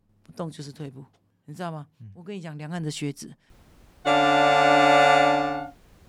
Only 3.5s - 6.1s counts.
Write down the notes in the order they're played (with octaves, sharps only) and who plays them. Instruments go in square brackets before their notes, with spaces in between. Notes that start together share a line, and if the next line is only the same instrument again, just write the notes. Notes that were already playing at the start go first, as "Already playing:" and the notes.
[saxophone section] D3 C#4 D4 F5 F#5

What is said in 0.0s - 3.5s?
不动就是退步。你知道吗？我跟你讲，两岸的学子，